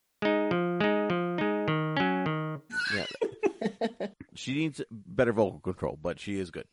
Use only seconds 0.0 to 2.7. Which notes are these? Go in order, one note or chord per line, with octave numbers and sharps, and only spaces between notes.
G#3 D#4
F3
G#3 D#4
F3
G#3 D#4
D#3
F#3 C#4
D#3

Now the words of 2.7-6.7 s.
Yeah. she needs better vocal control, but she is good.